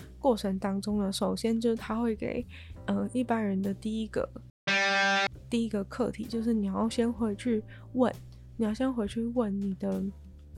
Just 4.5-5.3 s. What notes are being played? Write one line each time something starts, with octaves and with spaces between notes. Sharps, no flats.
G3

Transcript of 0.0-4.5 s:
过程当中呢，首先就是他会给，呃，一般人的第一个